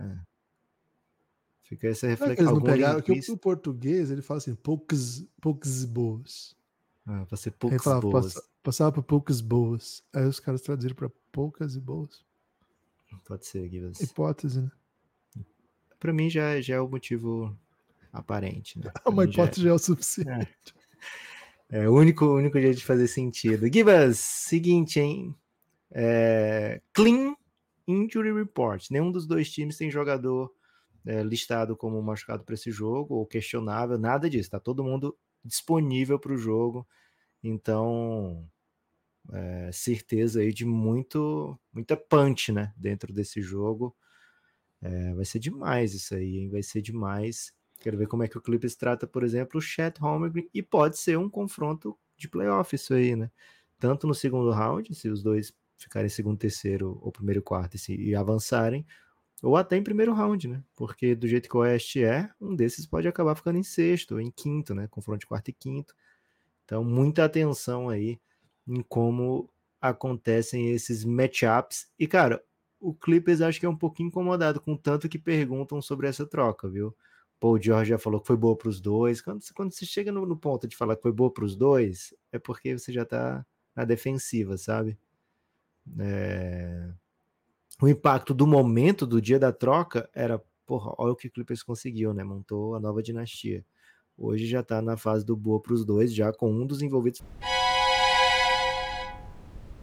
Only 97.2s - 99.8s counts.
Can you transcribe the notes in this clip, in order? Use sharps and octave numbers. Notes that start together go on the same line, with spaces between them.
C5 F#5 G#5 B5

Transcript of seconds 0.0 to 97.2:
É. Fica essa reflexão. Eles não pegaram, que o, português ele fala assim, poucas, poucas boas. Ah, pra ser poucas falava, boas. Passava, passava por poucas boas. Aí os caras traduziram para poucas e boas. Pode ser, Guilherme. Hipótese, né? Para mim já, já é o motivo aparente. Né? Uma hipótese já é, o suficiente. É, é, o único, único jeito de fazer sentido. Gibas, seguinte, hein? É, clean Injury Report. Nenhum dos dois times tem jogador é, listado como machucado para esse jogo ou questionável, nada disso. Tá todo mundo disponível para o jogo. Então, é, certeza aí de muito, muita punch, né? Dentro desse jogo. É, vai ser demais isso aí, hein? Vai ser demais. Quero ver como é que o Clippers trata, por exemplo, o Chet Holmgren e pode ser um confronto de playoff isso aí, né? Tanto no segundo round, se os dois ficarem segundo, terceiro ou primeiro, quarto e, se, e avançarem, ou até em primeiro round, né? Porque do jeito que o Oeste é, um desses pode acabar ficando em sexto ou em quinto, né? Confronto de quarto e quinto. Então, muita atenção aí em como acontecem esses matchups. E, cara, o Clippers acho que é um pouquinho incomodado com tanto que perguntam sobre essa troca, viu? Paul George já falou que foi boa para os dois. Quando, quando você chega no, no, ponto de falar que foi boa para os dois, é porque você já está na defensiva, sabe? É... O impacto do momento do dia da troca era, porra, olha o que o Clippers conseguiu, né? Montou a nova dinastia. Hoje já está na fase do boa para os dois, já com um dos envolvidos